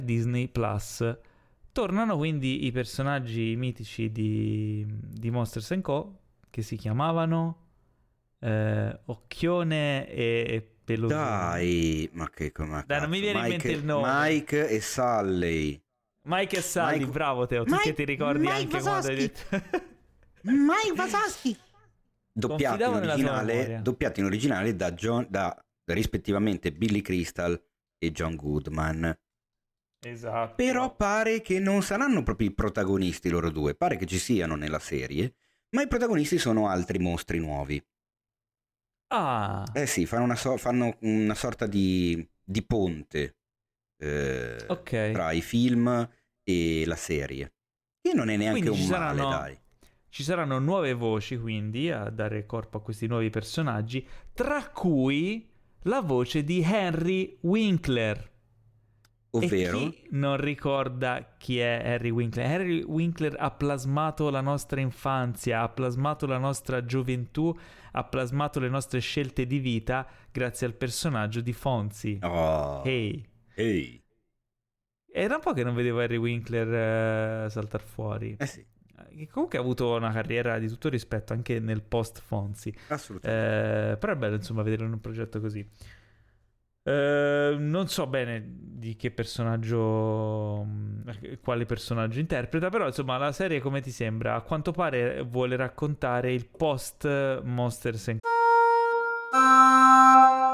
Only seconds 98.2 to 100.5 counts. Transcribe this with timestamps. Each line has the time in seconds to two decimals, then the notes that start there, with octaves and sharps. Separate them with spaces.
98.25 A#4
99.33 C4 G5 E6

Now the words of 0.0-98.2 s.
Disney Plus. Tornano quindi i personaggi mitici di, di Monsters Co. che si chiamavano uh, Occhione e Pelosino. Dai, ma che come Dai, non mi viene Mike, in mente il nome. Mike e Sally. Mike e Sally, Mike... bravo Teo, tu Mike... che ti ricordi Mike anche quando hai detto... Mike Vasaschi! Doppiato in, originale, doppiato in originale da, John, da rispettivamente Billy Crystal e John Goodman. Esatto. Però pare che non saranno proprio i protagonisti loro due, pare che ci siano nella serie, ma i protagonisti sono altri mostri nuovi. Ah. Eh sì, fanno una, so- fanno una sorta di, di ponte eh, okay. tra i film e la serie. Che non è neanche quindi un male, saranno, dai. Ci saranno nuove voci quindi a dare corpo a questi nuovi personaggi, tra cui la voce di Henry Winkler. Ovvero? E chi non ricorda chi è Harry Winkler? Harry Winkler ha plasmato la nostra infanzia, ha plasmato la nostra gioventù, ha plasmato le nostre scelte di vita grazie al personaggio di Fonzi. Oh. Hey. Hey. Era un po' che non vedevo Harry Winkler uh, saltare fuori. Eh sì. Che comunque ha avuto una carriera di tutto rispetto anche nel post Fonzi. Assolutamente. Eh, però è bello insomma vedere un progetto così. Uh, non so bene di che personaggio, mm, quale personaggio interpreta, però insomma la serie come ti sembra? A quanto pare vuole raccontare il post Monsters